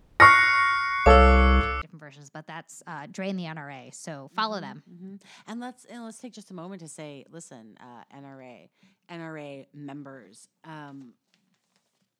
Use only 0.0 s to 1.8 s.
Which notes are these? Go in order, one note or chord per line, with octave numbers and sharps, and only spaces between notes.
C#6 F6 F#6 A#6 C7 C#7
C2 A4 C#5 F5 D6 E6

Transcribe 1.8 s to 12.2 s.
different versions but that's uh, drain the nra so follow them hmm and let's and let's take just a moment to say listen uh, nra nra members um,